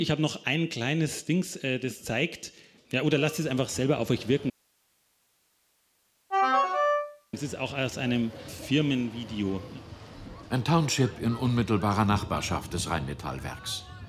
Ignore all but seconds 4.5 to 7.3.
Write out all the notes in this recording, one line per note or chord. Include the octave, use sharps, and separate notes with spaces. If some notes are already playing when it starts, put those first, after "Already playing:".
G4
C4
C#5
F#4
D5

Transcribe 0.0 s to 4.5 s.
Ich habe noch ein kleines Dings, äh, das zeigt, ja, oder lasst es einfach selber auf euch wirken.